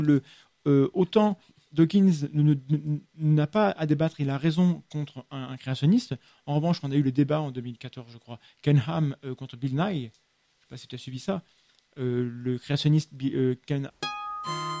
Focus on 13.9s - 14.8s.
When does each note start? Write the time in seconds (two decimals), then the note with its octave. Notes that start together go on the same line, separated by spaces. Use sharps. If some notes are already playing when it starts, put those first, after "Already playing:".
14.03 G#5 D#6
14.45 D#3 F4 C6